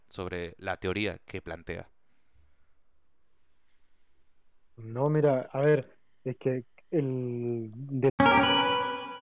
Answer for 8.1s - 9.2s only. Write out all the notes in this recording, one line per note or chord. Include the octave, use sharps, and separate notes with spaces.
C#4
A#4
G4
C#4
B4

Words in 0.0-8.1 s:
Sobre la teoría que plantea. No, mira, a ver, es que el, de